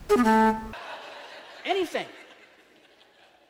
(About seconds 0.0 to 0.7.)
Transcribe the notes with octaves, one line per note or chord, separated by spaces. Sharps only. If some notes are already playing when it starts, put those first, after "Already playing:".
G#4
B3
A3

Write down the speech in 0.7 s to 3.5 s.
Anything.